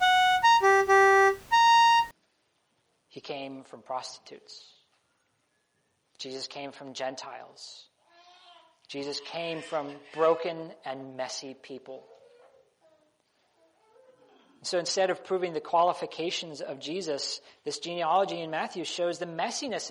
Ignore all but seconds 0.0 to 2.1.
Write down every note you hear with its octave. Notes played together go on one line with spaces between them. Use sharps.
F#5
A#5
G4
G4
A#5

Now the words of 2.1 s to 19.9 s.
He came from prostitutes. Jesus came from Gentiles. Jesus came from broken and messy people. So instead of proving the qualifications of Jesus, this genealogy in Matthew shows the messiness